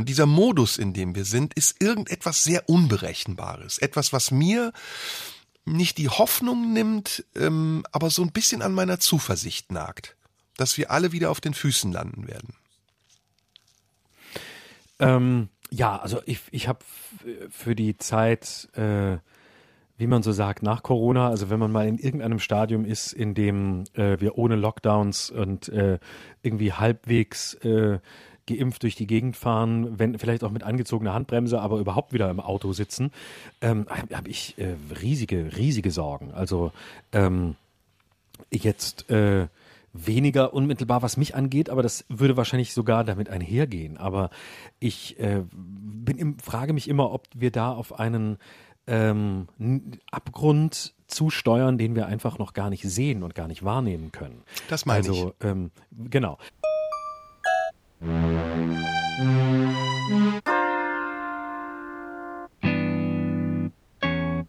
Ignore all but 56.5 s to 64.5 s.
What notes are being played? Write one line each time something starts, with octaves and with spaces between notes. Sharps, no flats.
D#5
D6
E5 F#5 G#6
E2
G5
C3
B5
G#3
D4 F4 A#4 C5
G2 E3 B3 D4
E2 C#4 C#5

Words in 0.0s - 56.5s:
Und dieser Modus, in dem wir sind, ist irgendetwas sehr Unberechenbares. Etwas, was mir nicht die Hoffnung nimmt, ähm, aber so ein bisschen an meiner Zuversicht nagt, dass wir alle wieder auf den Füßen landen werden. Ähm, ja, also ich, ich habe für die Zeit äh, wie man so sagt, nach Corona, also wenn man mal in irgendeinem Stadium ist, in dem äh, wir ohne Lockdowns und äh, irgendwie halbwegs äh, geimpft durch die Gegend fahren, wenn vielleicht auch mit angezogener Handbremse, aber überhaupt wieder im Auto sitzen, ähm, habe hab ich äh, riesige, riesige Sorgen. Also ähm, jetzt äh, weniger unmittelbar, was mich angeht, aber das würde wahrscheinlich sogar damit einhergehen. Aber ich äh, bin im, frage mich immer, ob wir da auf einen ähm, Abgrund zusteuern, den wir einfach noch gar nicht sehen und gar nicht wahrnehmen können. Das meine also, ich. Ähm, genau.